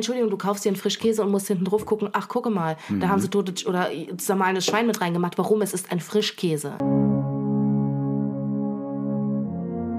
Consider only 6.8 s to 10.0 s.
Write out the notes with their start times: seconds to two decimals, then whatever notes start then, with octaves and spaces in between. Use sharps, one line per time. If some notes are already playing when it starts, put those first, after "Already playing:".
Already playing: C#3 G#3 C#4
7.16 C#3 G#3 C#4
8.32 C#3 G#3 C#4
9.47 F2 F3 A#3